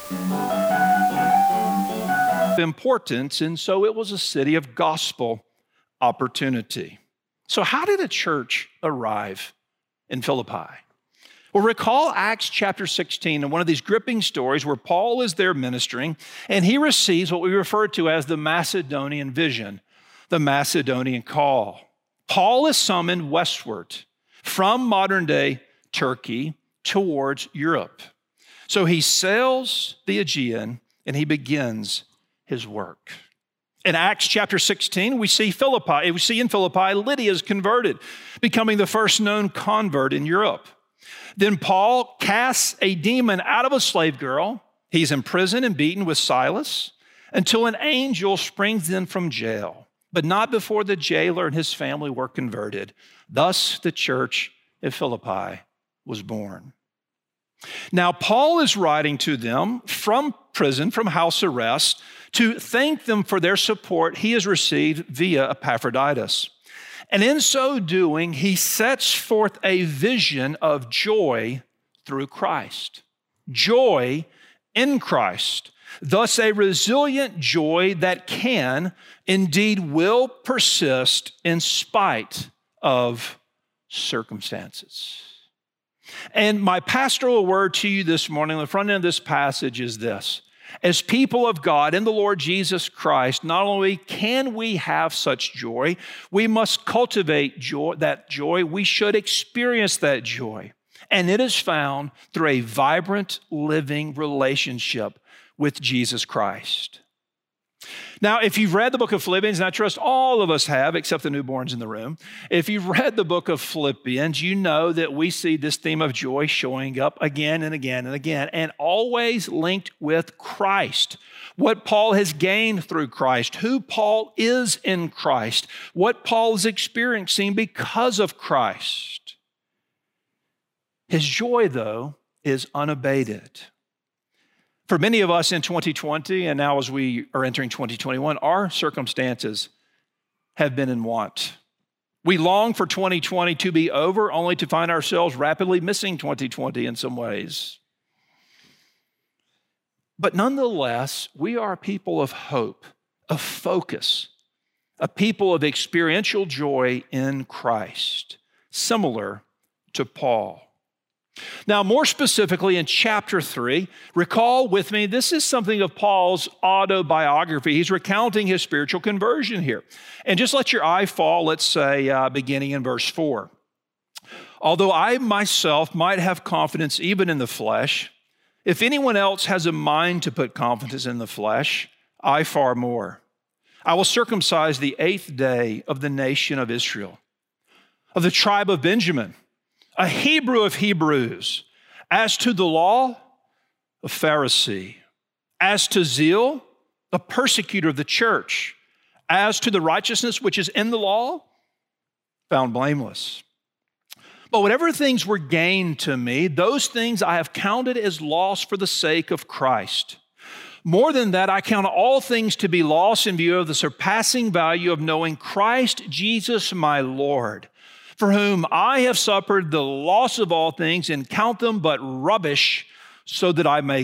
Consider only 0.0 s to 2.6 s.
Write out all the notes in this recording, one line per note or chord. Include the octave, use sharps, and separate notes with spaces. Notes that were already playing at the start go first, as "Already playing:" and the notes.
Already playing: D5
F#2
D3 G3 B3
G2 E5
D3 F#3 B3 F#5
G2 F#5
D3 F#3 B3
F#5
G2 G5
F#3 A3
G2
F#3 A3
C#3 F#5
F#3 B3 E5
E5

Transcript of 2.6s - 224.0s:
importance, and so it was a city of gospel opportunity. So, how did a church arrive in Philippi? Well, recall Acts chapter 16 and one of these gripping stories where Paul is there ministering and he receives what we refer to as the Macedonian vision, the Macedonian call. Paul is summoned westward from modern day Turkey towards Europe. So he sails the Aegean and he begins his work. In Acts chapter 16, we see Philippi, we see in Philippi, Lydia is converted, becoming the first known convert in Europe. Then Paul casts a demon out of a slave girl. He's imprisoned and beaten with Silas until an angel springs in from jail, but not before the jailer and his family were converted. Thus, the church at Philippi was born. Now, Paul is writing to them from prison, from house arrest, to thank them for their support he has received via Epaphroditus. And in so doing, he sets forth a vision of joy through Christ. Joy in Christ. Thus, a resilient joy that can, indeed will persist in spite of circumstances. And my pastoral word to you this morning, the front end of this passage, is this. As people of God in the Lord Jesus Christ, not only can we have such joy, we must cultivate joy, that joy. We should experience that joy. And it is found through a vibrant, living relationship with Jesus Christ. Now, if you've read the book of Philippians, and I trust all of us have, except the newborns in the room, if you've read the book of Philippians, you know that we see this theme of joy showing up again and again and again, and always linked with Christ. What Paul has gained through Christ, who Paul is in Christ, what Paul is experiencing because of Christ. His joy, though, is unabated. For many of us in 2020, and now as we are entering 2021, our circumstances have been in want. We long for 2020 to be over, only to find ourselves rapidly missing 2020 in some ways. But nonetheless, we are people of hope, of focus, a people of experiential joy in Christ, similar to Paul. Now, more specifically in chapter three, recall with me, this is something of Paul's autobiography. He's recounting his spiritual conversion here. And just let your eye fall, let's say, uh, beginning in verse four. Although I myself might have confidence even in the flesh, if anyone else has a mind to put confidence in the flesh, I far more. I will circumcise the eighth day of the nation of Israel, of the tribe of Benjamin a Hebrew of Hebrews. As to the law, a Pharisee. As to zeal, a persecutor of the church. As to the righteousness which is in the law, found blameless. But whatever things were gained to me, those things I have counted as loss for the sake of Christ. More than that, I count all things to be lost in view of the surpassing value of knowing Christ Jesus my Lord, for whom I have suffered the loss of all things and count them but rubbish so that I may